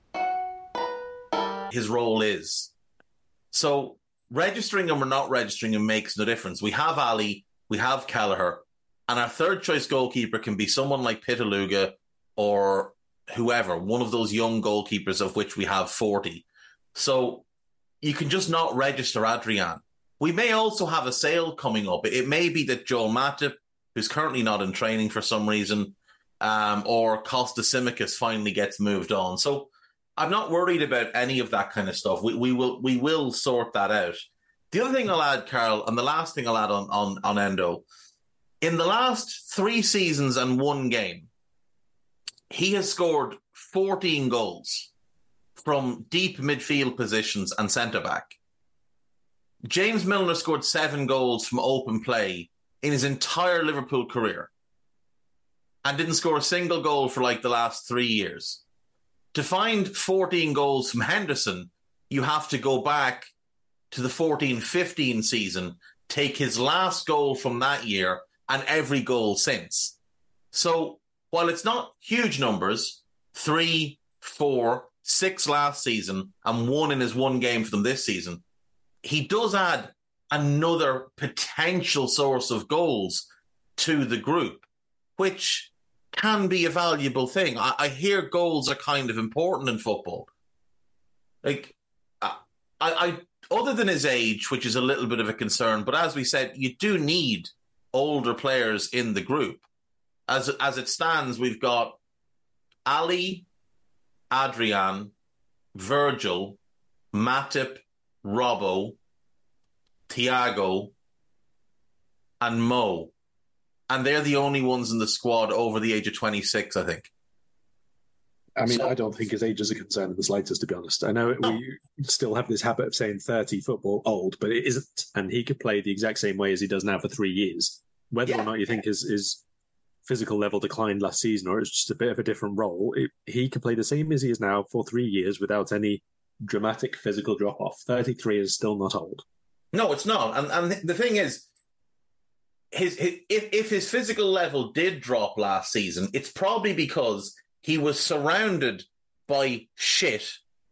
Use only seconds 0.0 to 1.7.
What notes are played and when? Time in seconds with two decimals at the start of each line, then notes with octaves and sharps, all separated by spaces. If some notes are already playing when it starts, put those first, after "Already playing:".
0.14 F#4 F#5
0.75 B4 A#5
1.33 G3 A4 A#4